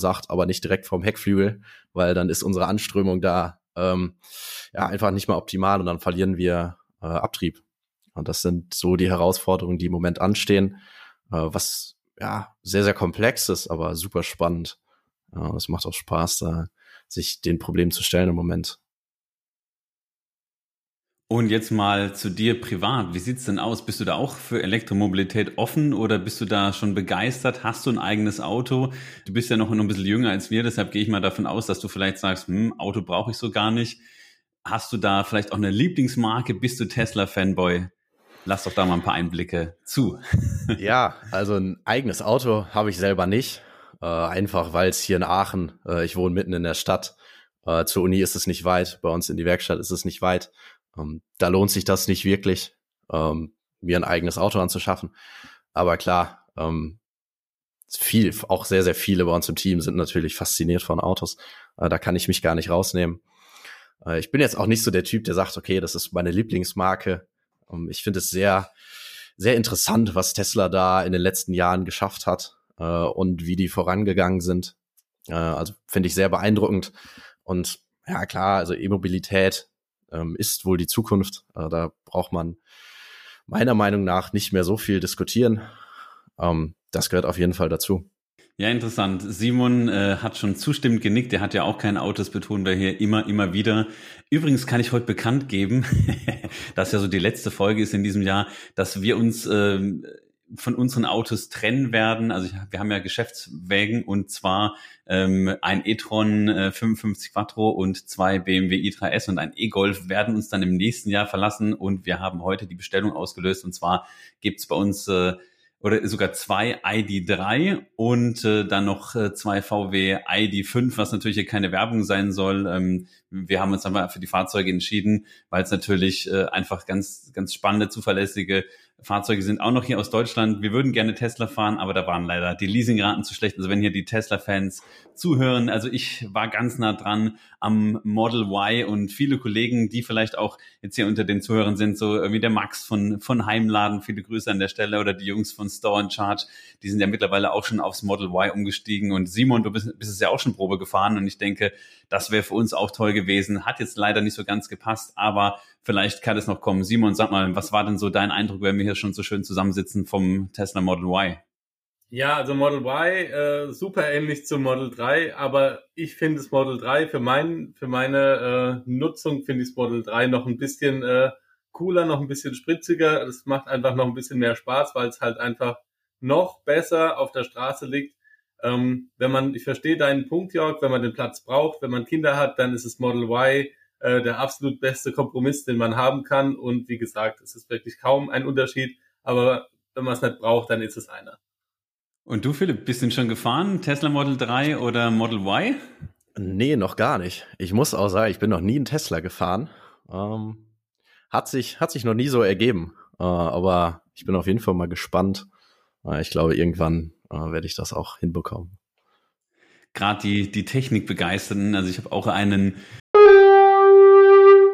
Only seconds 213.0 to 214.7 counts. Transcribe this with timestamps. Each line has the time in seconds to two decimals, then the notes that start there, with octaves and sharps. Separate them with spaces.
213.14 G#4
213.25 G4